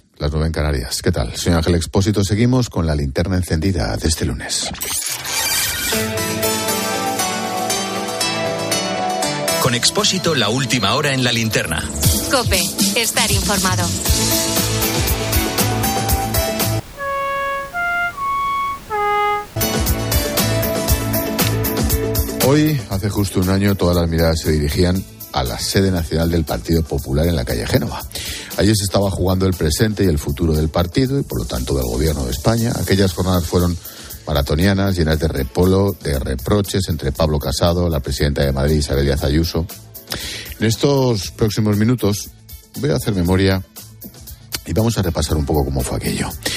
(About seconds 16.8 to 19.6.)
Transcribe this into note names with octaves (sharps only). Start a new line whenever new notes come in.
C#5
F5
C#6
G#4